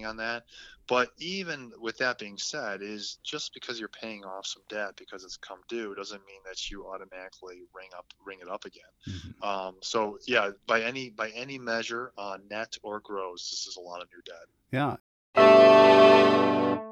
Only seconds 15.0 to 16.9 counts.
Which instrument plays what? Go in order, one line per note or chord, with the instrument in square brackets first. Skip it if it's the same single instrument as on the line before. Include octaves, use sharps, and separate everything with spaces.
[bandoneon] G2 B2 [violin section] A3 [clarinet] G4 [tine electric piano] E5